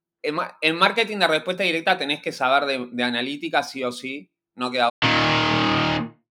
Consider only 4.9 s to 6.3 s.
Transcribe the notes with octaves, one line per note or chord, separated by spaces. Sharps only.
A#2 D#3